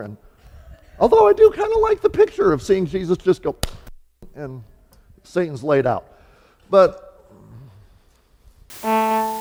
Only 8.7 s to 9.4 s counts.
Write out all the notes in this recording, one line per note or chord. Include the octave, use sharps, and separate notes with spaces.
A3